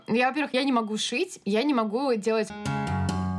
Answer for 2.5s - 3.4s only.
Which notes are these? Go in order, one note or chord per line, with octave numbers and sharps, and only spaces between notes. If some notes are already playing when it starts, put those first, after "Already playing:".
Already playing: G#3
C#3
F#2
F#2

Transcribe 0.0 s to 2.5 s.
я, во-первых, я не могу шить, я не могу делать